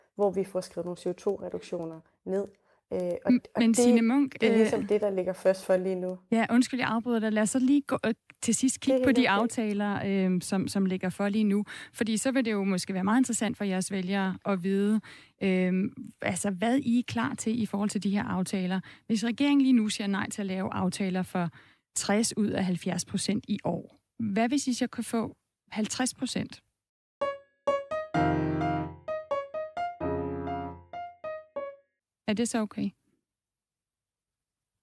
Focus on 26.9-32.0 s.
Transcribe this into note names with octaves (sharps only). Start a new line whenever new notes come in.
C#5
C#5
D#5
F2 C3 D#3 F5
F5
D#5
C#5
D#5
F5
F2 C#3 D#5
F5
F5
D#5
C#5